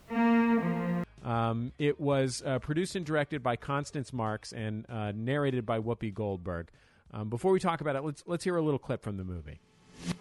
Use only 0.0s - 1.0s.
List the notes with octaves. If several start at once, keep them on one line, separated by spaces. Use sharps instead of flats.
A#3
F3